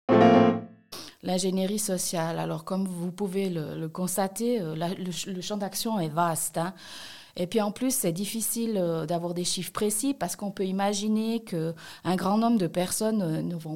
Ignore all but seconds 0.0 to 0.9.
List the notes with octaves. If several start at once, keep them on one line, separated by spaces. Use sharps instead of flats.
A2 F3 A3 C4
A#3
C4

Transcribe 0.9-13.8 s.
l'ingénierie sociale. Alors comme vous pouvez le, constater, euh, le, champ d'action est vaste. Hein. Et puis en plus, c'est difficile d'avoir des chiffres précis parce qu'on peut imaginer qu'un grand nombre de personnes ne vont